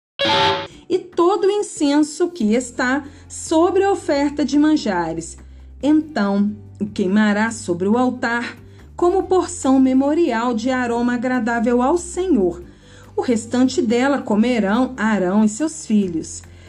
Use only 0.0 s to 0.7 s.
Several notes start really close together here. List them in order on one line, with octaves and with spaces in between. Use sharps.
C#5 E4 A5 G4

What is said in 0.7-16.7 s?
e todo o incenso que está sobre a oferta de manjares então o queimará sobre o altar como porção memorial de aroma agradável ao Senhor. O restante dela comerão Arão e seus filhos.